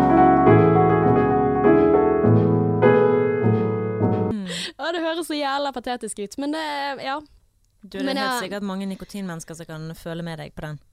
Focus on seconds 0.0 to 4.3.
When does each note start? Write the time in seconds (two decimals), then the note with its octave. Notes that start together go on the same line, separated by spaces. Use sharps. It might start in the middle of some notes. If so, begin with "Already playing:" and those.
Already playing: C#2 C#3 F#3 B3 F#4
0.10 E4
0.17 F#4
0.37 F#4
0.46 A2 E3 A3 E4 G#4
0.75 F#4
0.90 G#4
1.03 C#2 B2 G#3 B3 F#4
1.16 G#4
1.30 F#4
1.55 F#4
1.64 E2 D3 G#3 E4 G#4
1.93 F#4 A4
2.23 A2 E3 G#3 B3
2.82 B2 A3 G#4 B4
3.41 A2 F#3 A3
4.00 G#2 F#3 A3